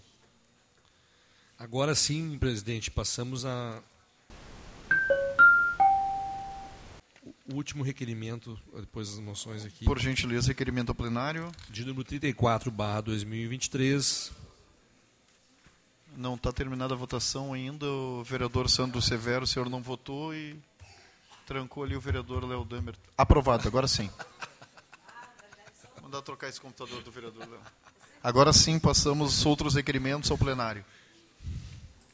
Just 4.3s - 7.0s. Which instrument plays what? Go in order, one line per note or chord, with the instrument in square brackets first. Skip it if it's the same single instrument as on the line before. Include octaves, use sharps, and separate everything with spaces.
[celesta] G6
C#5
F6
G5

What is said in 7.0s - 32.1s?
o último requerimento, depois das moções aqui, Por gentileza, requerimento ao plenário. de número 34, barra 2023. Não está terminada a votação ainda. O vereador Sandro Severo, o senhor não votou e trancou ali o vereador Léo Damer. Aprovado, agora sim. Vou mandar trocar esse computador do vereador Léo. Agora sim, passamos outros requerimentos ao plenário.